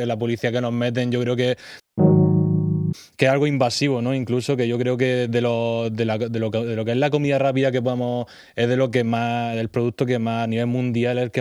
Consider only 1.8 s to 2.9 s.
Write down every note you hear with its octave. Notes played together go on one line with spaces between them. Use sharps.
G#2 D#3 F#3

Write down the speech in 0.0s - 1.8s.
la policía que nos meten, yo creo que,